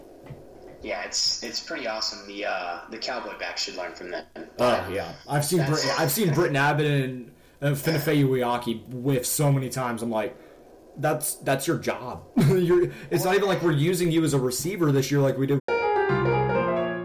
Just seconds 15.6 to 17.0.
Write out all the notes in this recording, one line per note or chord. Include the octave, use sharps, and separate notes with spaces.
A#4
G#4
G4
C2 F4
A#4
G#4
A#4
A#2 F3 C5
E5
C#5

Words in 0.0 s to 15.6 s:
Yeah, it's it's pretty awesome. The uh, the cowboy back should learn from that. Oh yeah, I've seen Brit, I've seen Britton Abbott and and Finifeyu whiff so many times. I'm like, that's that's your job. it's not even like we're using you as a receiver this year like we did